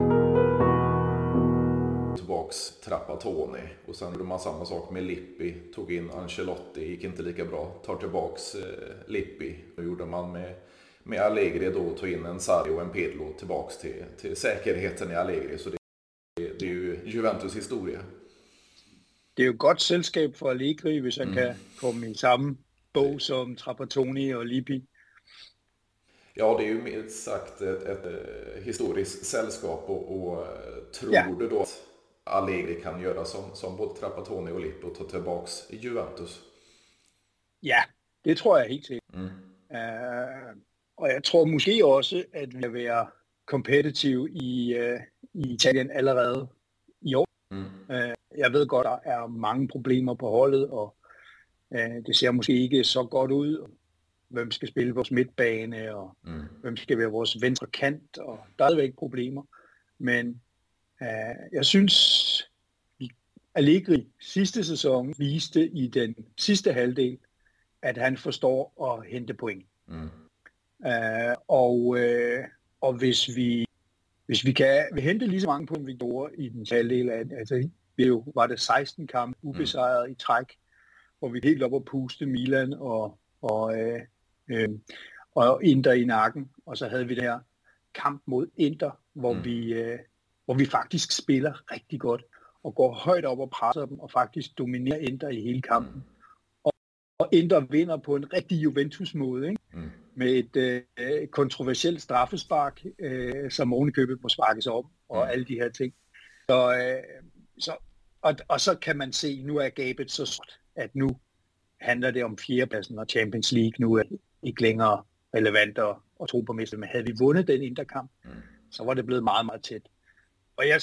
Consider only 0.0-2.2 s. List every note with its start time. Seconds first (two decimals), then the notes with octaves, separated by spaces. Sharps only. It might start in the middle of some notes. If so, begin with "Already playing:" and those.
Already playing: E2 B2 G#4
0.10 A#4
0.35 B4
0.60 E2 B2 F#4
1.34 E2 B2